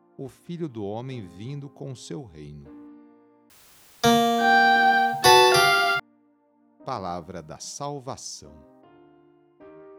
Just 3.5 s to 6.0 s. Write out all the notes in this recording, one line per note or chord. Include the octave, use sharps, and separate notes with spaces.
A#3
G5
F#4 B4 A5
G4 F5